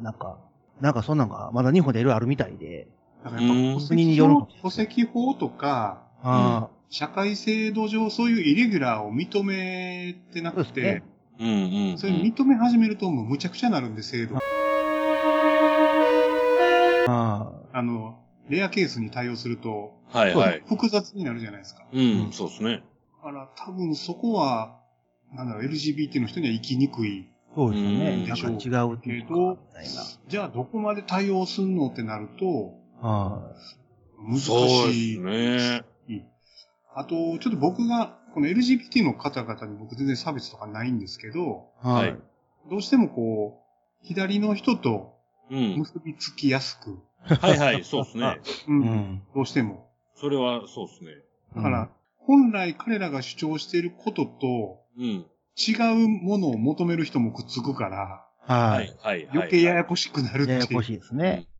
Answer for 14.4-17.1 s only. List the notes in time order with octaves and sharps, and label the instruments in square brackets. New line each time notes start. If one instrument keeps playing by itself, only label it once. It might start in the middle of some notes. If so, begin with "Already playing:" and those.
Already playing: [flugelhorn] C#5
[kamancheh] D#4
[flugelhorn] C#5
C#5
B4
B4
[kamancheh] F4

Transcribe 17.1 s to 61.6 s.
ああ、あの、レアケースに対応すると、はいはい。複雑になるじゃないですか。うん、そうですね。だから多分そこは、なんだろう、LGBT の人には生きにくい。そうですね。なんか違うっていうか、みたいな。じゃあどこまで対応すんのってなると、あ難そうしい。ですね。あと、ちょっと僕が、この LGBT の方々に僕全然差別とかないんですけど、あ、ははいい。どうしてもこう、左の人とうん。結びつきやすく、はいはい、そうですね。ううんん。どうしても。それはそうですね。だから、本来彼らが主張していることとうん。違うものを求める人もくっつくから、ははいい。はい。余計ややこしくなるっていう。ややこしいですね。